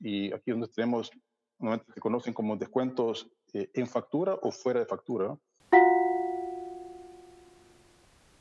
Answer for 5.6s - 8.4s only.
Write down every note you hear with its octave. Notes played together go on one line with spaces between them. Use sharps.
F4 F#4 F5 F#5 B6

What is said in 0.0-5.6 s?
Y aquí donde tenemos, normalmente se conocen como descuentos eh, en factura o fuera de factura.